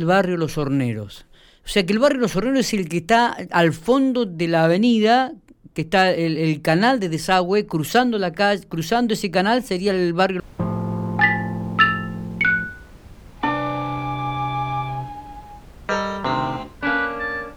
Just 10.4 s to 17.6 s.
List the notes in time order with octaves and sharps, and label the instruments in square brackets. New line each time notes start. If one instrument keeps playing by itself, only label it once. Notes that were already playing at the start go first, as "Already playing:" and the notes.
[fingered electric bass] A2 F3
[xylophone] G#5 A6 B6
E6 A6 F7
F#6 C#7
[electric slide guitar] C3 B4 C#5 [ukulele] D4 [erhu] G#5 [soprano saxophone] D6
[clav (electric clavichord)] G3 [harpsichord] A4 A#4 D#5
[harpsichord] D2 C4 [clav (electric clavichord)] C3 D#3
[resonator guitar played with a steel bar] A#3 C#4 D4 [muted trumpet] B4
[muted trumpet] A5